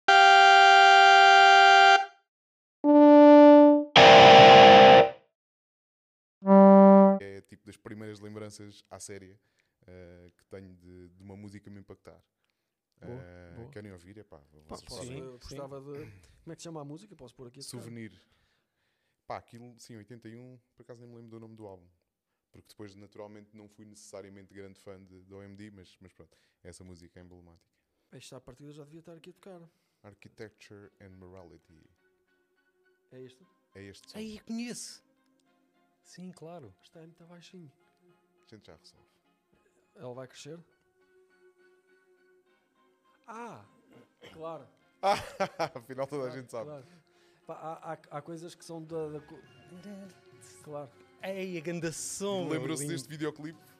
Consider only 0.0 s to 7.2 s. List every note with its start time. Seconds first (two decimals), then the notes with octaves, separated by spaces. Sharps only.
0.08 G4 F5 G5
2.85 D4
3.97 A#4 C5 D5 E5 G5 G#5
6.45 G3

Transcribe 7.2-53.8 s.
é tipo das primeiras lembranças à série uh, que tenho de, de uma música me impactar. Boa, Uh, boa. Querem ouvir? Epá, Pá, posso. Sim, eu gostava de. Como é que se chama a música? Posso pôr aqui? a tocar? Pá, aquilo, sim, 81, por acaso nem me lembro do nome do álbum. Porque depois, naturalmente, não fui necessariamente grande fã de, do OMD, mas, mas pronto, essa música é emblemática. Esta partida já devia estar aqui a tocar. Architecture and Morality. É isto? É este som. Aí, conheço. Sim, claro. Está muito baixinho. A gente já resolve. Ela vai crescer? Ah! Claro. Afinal, toda a gente sabe. claro. Pá, há, há, há coisas que são da. da Claro. Ei, a ganda som! Lembram-se lindo. deste videoclipe?